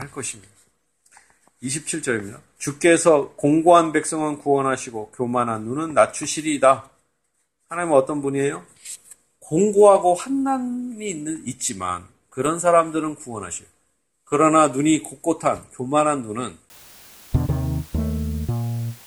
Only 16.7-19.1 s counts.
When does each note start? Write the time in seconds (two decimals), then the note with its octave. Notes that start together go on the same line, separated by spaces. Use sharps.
17.34 E2 B2 D3
17.48 D#2 C3 D#3
17.94 D#2 A3
18.48 A#2